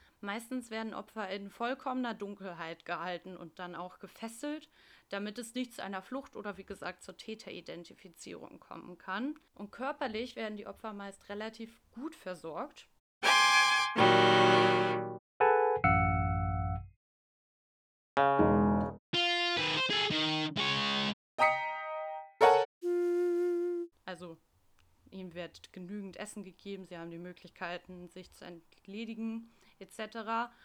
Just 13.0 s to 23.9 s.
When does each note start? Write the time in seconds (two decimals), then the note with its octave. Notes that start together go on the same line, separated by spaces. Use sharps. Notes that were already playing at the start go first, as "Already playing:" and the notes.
13.23 G5 G#5 C6 D6
13.96 A#2 D#3 F#3 G3
15.40 G#4 A4 B4 F#5 G#5 A5
15.84 A1 F#2 F5 F#5 E6 C#7
18.17 C#3 F5
18.38 E1 G#3 D#4
19.14 F4
19.57 D#3 B4
19.77 C5
19.90 G#4 A4
20.11 D#3
20.57 G#3 C#5
21.38 D#5 G5 A#5 D#6 B6 C#7
22.41 A4 A#4 C#5 F#5 G#5 A5
22.83 F4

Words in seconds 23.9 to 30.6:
Also ihnen wird genügend Essen gegeben, sie haben die Möglichkeiten, sich zu entledigen etc.